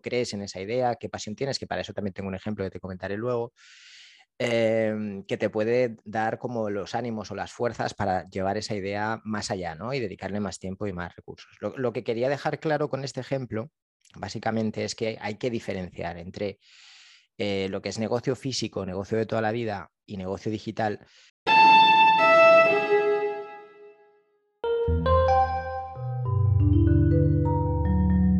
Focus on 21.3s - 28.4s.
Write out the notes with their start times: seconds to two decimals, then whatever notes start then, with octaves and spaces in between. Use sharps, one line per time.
21.47 A5
22.19 E5
22.70 G#4
24.64 A#4
24.88 E2
25.06 C5
25.28 G5
25.96 B2
26.25 G2
26.46 D#2
26.60 D4
26.73 E4
26.87 D3
27.11 B4
27.45 A#5
27.66 D#2
27.85 F#3
28.10 F#3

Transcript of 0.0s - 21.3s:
crees en esa idea? ¿Qué pasión tienes? Que para eso también tengo un ejemplo que te comentaré luego. Em, que te puede dar como los ánimos o las fuerzas para llevar esa idea más allá, ¿no? Y dedicarle más tiempo y más recursos. lo que quería dejar claro con este ejemplo, básicamente, es que hay que diferenciar entre eh, lo que es negocio físico, negocio de toda la vida y negocio digital,